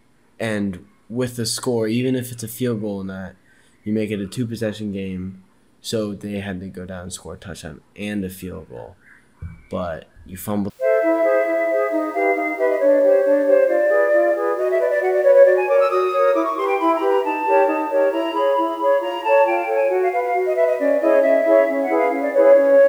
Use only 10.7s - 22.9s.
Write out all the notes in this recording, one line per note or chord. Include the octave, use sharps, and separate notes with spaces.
A4 C5 E5
E4
G#4 C5
E4
G#4 C5
D#4
G4 B4 F5
D#4 F5
G4 B4 E5
D#5
D4 C#5
G4 C5
D4
G4 C5
F4 D5
G#4 B4
F4
G#4 B4
F#4 D#5
E5
B4 D5
D5
F#4 F#5
D5
B4 C#5
C#5
F#4 D5
G#5
A#4 C#5 D6
E6
F#4 D#6
A#4 C#5
E4 D6
C#6
G4 B4 C6
G5
E4 B5
A#5
G4 B4
A#5
D#4 A5
G4 A#4 C#5
D#4
G4 A#4 C#5
E4 A#5
G#4 C#5 B5
E4
G#4 C#5
F4 A#5
A4 C#5 A5
F4 G5
G5
A4 C#5
G#5
F#4 F#5
F5
B4 F5
F5
F#4
D#5
B4 E5
D#5
C#4 D5
E4 G#4 C#5 D#5
C#4 E5
E4 G#4 C#5
C#4
F#5
E4 G#4 B4
F5
C#4
D5
E4 G#4 B4 C#5
C#5
C#4